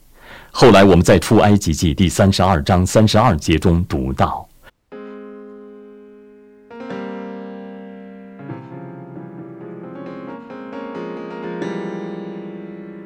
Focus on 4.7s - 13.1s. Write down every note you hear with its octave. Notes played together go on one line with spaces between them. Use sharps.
G#3 C4
A#3
C4
G3 A#3
C#3
C3 E3
C#3 F3
E3 G3
E3 G3
F3 G#3
G#3 C4
C#4
G#3 C4
A#3 C#4
G#3 C4
A#3 C#4
F3 G#3
G#3
A#3
F3 G#3
E3 G3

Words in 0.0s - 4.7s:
后来我们在出埃及记第三十二章三十二节中读到